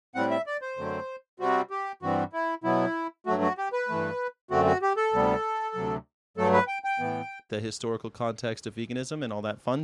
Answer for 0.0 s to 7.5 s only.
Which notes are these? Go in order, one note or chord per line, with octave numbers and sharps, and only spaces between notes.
A2 G3 C4 F#5
E5
D5
C5
F#2 D3 F#3 A3 C4
C3 G3 C4 F#4
G4
G2 E3 G3 C4 F#4
E4
B2 F#3 B3 E4
G2 F#3 A3 F#4
F#4
G4
B4
G2 E3 A3
F#2 D3 A3 C4 F#4
F#4
G4
A4
D2 C3 G3 B3
D2 C3 F#3
G2 F#3 A3 A4
B4
G5
G5
A2 E3 B3